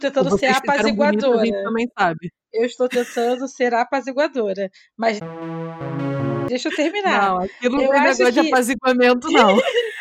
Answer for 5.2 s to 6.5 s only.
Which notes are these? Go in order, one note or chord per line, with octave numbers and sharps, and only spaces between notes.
E3
E3
E3
C#3
C#4
A#2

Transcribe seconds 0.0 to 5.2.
tentando ser apaziguadora. Bonitas, a gente também sabe eu estou tentando ser apaziguadora. Mas